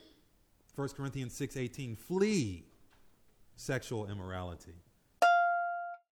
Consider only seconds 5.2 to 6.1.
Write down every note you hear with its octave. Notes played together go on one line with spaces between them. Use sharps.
F5